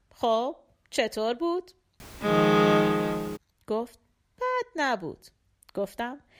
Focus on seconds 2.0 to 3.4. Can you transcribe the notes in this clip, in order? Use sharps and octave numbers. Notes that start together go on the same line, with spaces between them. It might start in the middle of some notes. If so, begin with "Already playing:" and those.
D#3 F3 G#3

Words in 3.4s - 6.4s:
گفت بد نبود. گفتم